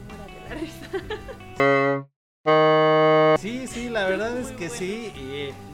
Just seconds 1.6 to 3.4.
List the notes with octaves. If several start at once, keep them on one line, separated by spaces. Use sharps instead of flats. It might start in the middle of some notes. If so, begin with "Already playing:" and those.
Already playing: C#3
D#3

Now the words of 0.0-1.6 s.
muera de la risa.